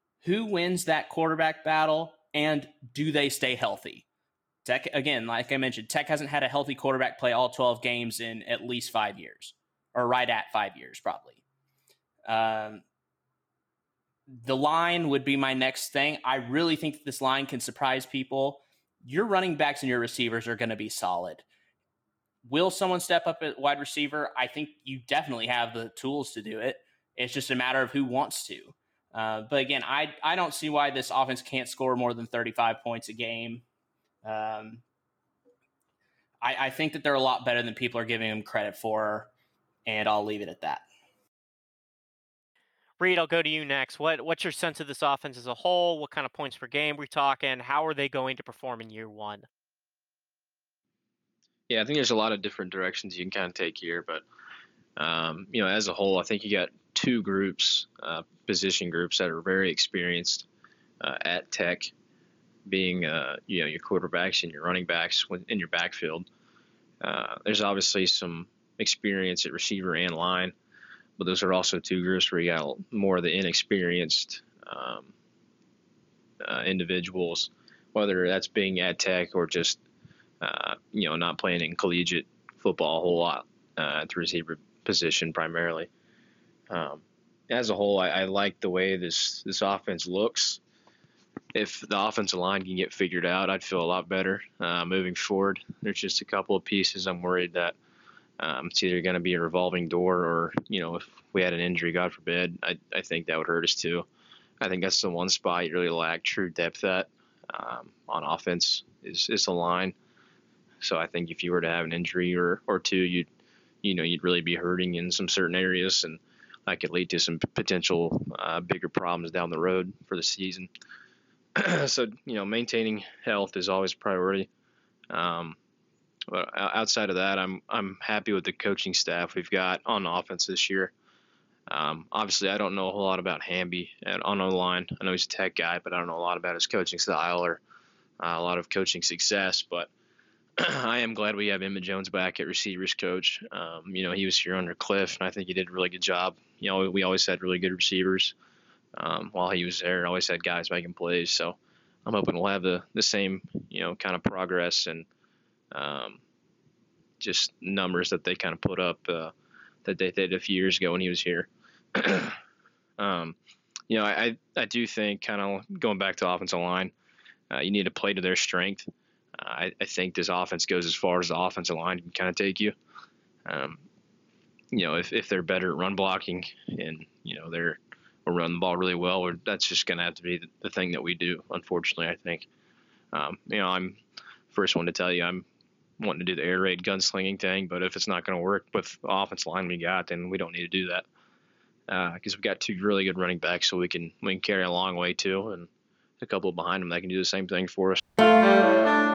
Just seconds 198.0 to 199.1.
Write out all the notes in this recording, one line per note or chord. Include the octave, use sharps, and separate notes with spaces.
A3 F4
G3
A2
D4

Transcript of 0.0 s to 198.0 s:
who wins that quarterback battle and do they stay healthy? Tech again, like I mentioned, Tech hasn't had a healthy quarterback play all 12 games in at least 5 years or right at 5 years probably. Um, the line would be my next thing. I really think that this line can surprise people. Your running backs and your receivers are going to be solid. Will someone step up at wide receiver? I think you definitely have the tools to do it. It's just a matter of who wants to. Uh, but again, I I don't see why this offense can't score more than 35 points a game. Um, I, I think that they're a lot better than people are giving them credit for, and I'll leave it at that. Reed, I'll go to you next. What what's your sense of this offense as a whole? What kind of points per game we're talking? How are they going to perform in year one? Yeah, I think there's a lot of different directions you can kind of take here, but um, you know, as a whole, I think you got two groups, uh, position groups that are very experienced uh, at Tech, being uh, you know your quarterbacks and your running backs in your backfield. Uh, there's obviously some experience at receiver and line but those are also two groups where you got more of the inexperienced um, uh, individuals, whether that's being at Tech or just uh, you know not playing in collegiate football a whole lot uh, at the receiver position primarily. Um, as a whole, I, I, like the way this this offense looks. If the offensive line can get figured out, I'd feel a lot better uh, moving forward. There's just a couple of pieces I'm worried that um, it's either going to be a revolving door or, you know, if we had an injury, God forbid, I, I think that would hurt us too. I think that's the one spot you really lack true depth at um, on offense is, is the line. So I think if you were to have an injury or, or two, you'd, you know, you'd really be hurting in some certain areas and that could lead to some potential uh, bigger problems down the road for the season. so, you know, maintaining health is always priority. Um, but outside of that, I'm I'm happy with the coaching staff we've got on offense this year. Um, obviously, I don't know a whole lot about Hamby at, on the line. I know he's a tech guy, but I don't know a lot about his coaching style or uh, a lot of coaching success. But I am glad we have Emmett Jones back at receivers coach. Um, you know, he was here under Cliff, and I think he did a really good job. You know, we always had really good receivers um, while he was there. Always had guys making plays. So I'm hoping we'll have the the same you know kind of progress and um, just numbers that they kind of put up uh, that they did a few years ago when he was here. um, you know, I, I do think kind of going back to offensive line, uh, you need to play to their strength. I, I, think this offense goes as far as the offensive line can kind of take you. Um, you know, if, if they're better at run blocking and, you know, they're or run the ball really well, or that's just going to have to be the, the, thing that we do, unfortunately, I think. Um, you know, I'm first one to tell you I'm wanting to do the air raid gunslinging thing, but if it's not going to work with the offense line we got, then we don't need to do that because uh, we've got two really good running backs, so we can we can carry a long way too, and a couple behind them that can do the same thing for us.